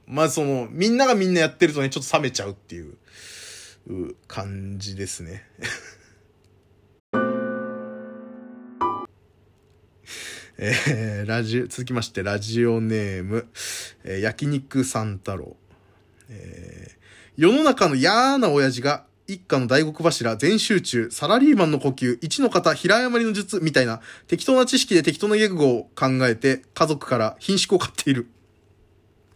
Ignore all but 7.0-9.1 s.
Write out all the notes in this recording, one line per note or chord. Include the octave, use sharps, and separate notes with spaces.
B2 A3 C4 D6 F#6
B5 D6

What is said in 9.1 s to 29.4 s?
えー、ラジオ、続きまして、ラジオネーム、えー、焼肉三太郎。えー、世の中の嫌な親父が一家の大黒柱、全集中、サラリーマンの呼吸、一の方、平山りの術、みたいな、適当な知識で適当な言語を考えて、家族から品種を買っている。